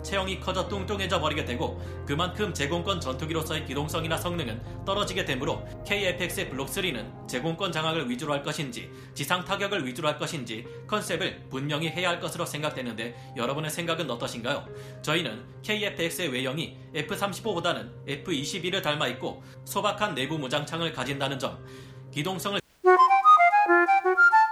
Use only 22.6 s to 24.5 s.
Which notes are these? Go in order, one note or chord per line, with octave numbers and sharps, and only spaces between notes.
F#4
C6
G5
D#6
F5
G#5
F4
G5
F#4
F6
A5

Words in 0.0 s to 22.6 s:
체형이 커져 뚱뚱해져 버리게 되고 그만큼 제공권 전투기로서의 기동성이나 성능은 떨어지게 되므로 KF-X의 블록 3는 제공권 장악을 위주로 할 것인지 지상 타격을 위주로 할 것인지 컨셉을 분명히 해야 할 것으로 생각되는데 여러분의 생각은 어떠신가요? 저희는 KF-X의 외형 이 F-35보다는 F-22를 닮아 있고 소박한 내부 무장창을 가진다는 점 기동성을